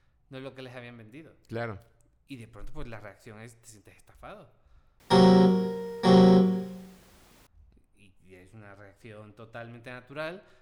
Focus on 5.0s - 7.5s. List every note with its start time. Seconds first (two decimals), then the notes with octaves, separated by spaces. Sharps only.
5.11 C3 F#3 A#3 A#4
6.04 C3 F#3 A#3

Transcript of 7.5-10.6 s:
Y, y es una reacción totalmente natural.